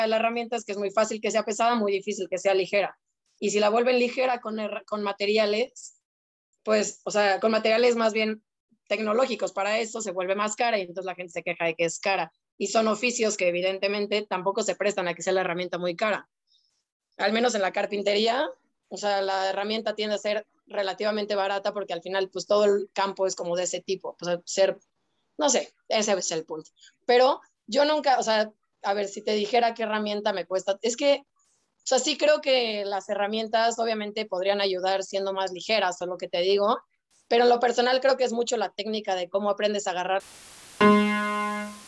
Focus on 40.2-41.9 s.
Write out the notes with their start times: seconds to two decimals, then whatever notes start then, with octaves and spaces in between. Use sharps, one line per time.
40.81 G#3